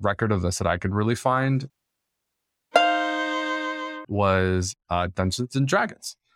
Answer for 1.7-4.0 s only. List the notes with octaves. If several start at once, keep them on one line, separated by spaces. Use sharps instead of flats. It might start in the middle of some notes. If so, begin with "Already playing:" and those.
D#4 C5 F5